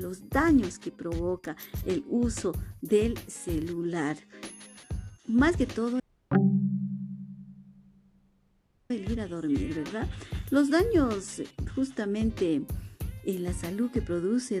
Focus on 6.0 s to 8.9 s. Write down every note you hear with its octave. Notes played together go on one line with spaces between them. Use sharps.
C#3 F#3 G3